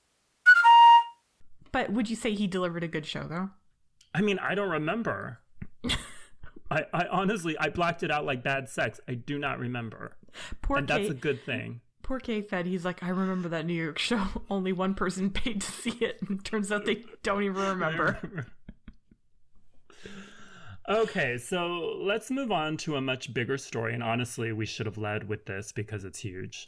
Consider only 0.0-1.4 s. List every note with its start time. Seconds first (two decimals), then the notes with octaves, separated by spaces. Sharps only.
0.46 F#6
0.55 F6
0.64 A#5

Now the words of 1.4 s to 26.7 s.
but would you say he delivered a good show though? I mean, I don't remember. I, I honestly, I blacked it out like bad sex. I do not remember. Poor and Kate, that's a good thing. Poor K Fed, he's like, I remember that New York show. Only one person paid to see it. And it turns out they don't even remember. okay, so let's move on to a much bigger story. And honestly, we should have led with this because it's huge.